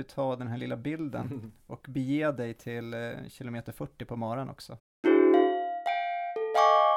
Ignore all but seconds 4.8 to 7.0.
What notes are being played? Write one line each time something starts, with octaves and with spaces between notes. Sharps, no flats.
D4 E4 F#4 G#4 C5
F5
F5 G5 D7
A4
D#5 F5 G5 G#5 C#6 D6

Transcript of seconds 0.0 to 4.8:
ta den här lilla bilden och bege dig till eh, kilometer 40 på maran också.